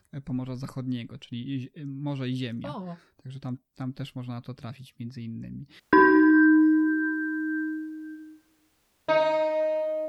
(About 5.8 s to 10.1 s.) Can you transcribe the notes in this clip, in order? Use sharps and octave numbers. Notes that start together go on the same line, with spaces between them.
D#4 G6
D#4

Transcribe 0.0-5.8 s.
Pomorza Zachodniego, czyli Morze i Ziemia. O. Także tam, tam też można na to trafić między innymi.